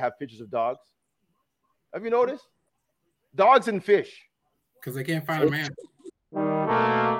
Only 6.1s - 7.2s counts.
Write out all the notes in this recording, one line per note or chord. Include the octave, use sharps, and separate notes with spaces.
D#3 G3
B2 A3 A#3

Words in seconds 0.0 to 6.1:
have pictures of dogs. Have you noticed? Dogs and fish. because they can't find a man.